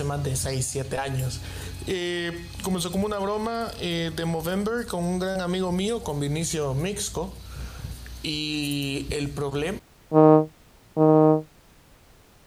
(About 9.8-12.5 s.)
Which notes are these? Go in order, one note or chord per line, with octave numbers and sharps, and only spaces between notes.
D#3
D#3